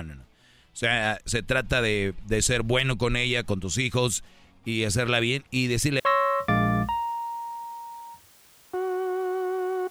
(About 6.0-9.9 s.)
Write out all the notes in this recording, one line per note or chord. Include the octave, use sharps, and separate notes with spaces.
C#5 C6 C#6 E6 A#6
A#1 G#3 F5 D6 A6
A#5
F#4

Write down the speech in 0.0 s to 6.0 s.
no, no. O sea, se trata de, de ser bueno con ella, con tus hijos, y hacerla bien, y decirle